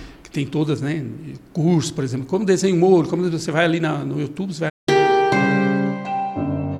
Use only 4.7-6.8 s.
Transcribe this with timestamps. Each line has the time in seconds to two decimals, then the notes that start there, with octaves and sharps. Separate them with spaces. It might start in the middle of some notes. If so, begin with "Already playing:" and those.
4.88 G4 G#4 A#4
5.32 C#3 G3 C5
6.05 G5 E7
6.35 G1 F#2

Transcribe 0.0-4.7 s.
que tem todas, né? Cursos, por exemplo, como desenho moro, como você vai ali na- no YouTube, você vai